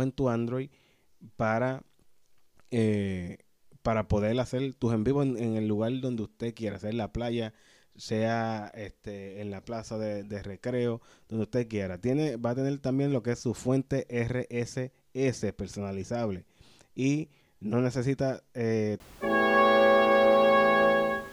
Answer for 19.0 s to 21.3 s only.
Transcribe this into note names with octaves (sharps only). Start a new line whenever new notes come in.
E2 A2 E3 G4 C#5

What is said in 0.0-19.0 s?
en tu Android para, para poder hacer tus en vivo en, en, el lugar donde usted quiera, hacer la playa, sea este, en la plaza de, recreo, donde usted quiera. Tiene, va a tener también lo que es su fuente RSS personalizable y no necesita eh,